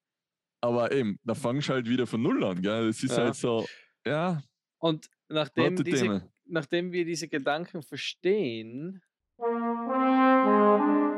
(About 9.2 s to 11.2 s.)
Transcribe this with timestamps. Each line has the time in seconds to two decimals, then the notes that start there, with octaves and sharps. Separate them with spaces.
9.42 A#3
9.88 C4
10.45 G#3
10.79 D4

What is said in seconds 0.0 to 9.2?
Aber eben, da fangst du halt wieder von Null an, gell? Es ist Ja. halt so, ja, Und nachdem, diese, nachdem wir diese Gedanken verstehen,